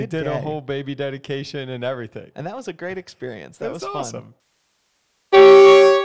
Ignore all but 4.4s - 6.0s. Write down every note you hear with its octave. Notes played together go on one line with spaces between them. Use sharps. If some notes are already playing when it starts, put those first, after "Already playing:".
G4 C#5